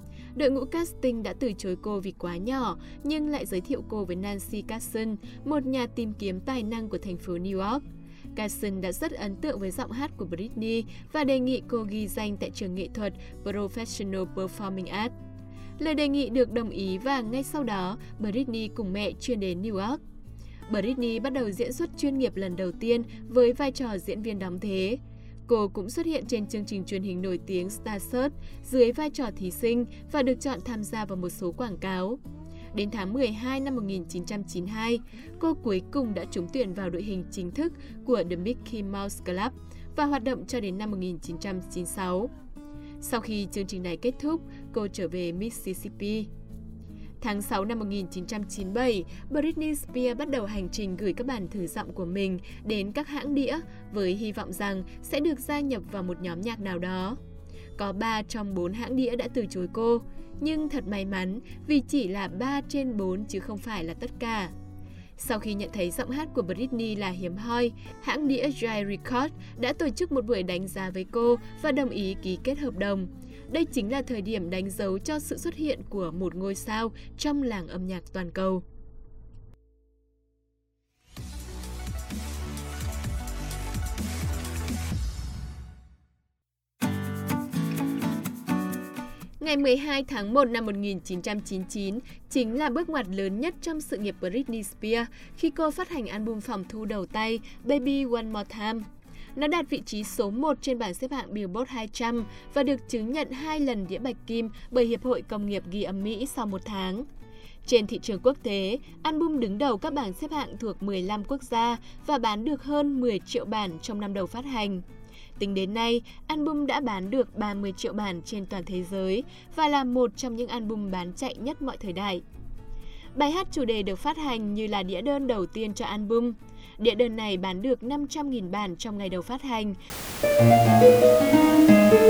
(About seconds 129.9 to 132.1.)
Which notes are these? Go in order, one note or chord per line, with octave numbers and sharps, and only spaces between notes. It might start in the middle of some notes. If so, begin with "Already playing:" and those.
D5
A#2
F5
A2
B4
D#5
C#4
D#4
E4
G#3
A4